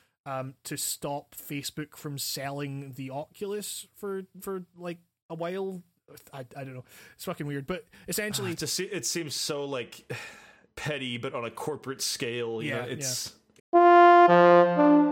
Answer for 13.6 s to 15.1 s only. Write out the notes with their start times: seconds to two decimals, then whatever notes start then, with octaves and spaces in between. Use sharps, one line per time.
13.75 F4
14.28 F3
14.77 D4